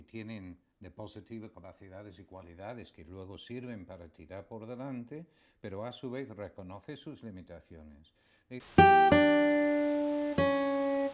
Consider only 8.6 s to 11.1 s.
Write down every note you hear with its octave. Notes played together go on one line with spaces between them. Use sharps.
G4
D4
C#4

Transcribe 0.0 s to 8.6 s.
tienen de positiva capacidades y cualidades que luego sirven para tirar por delante, pero a su vez reconoce sus limitaciones. Y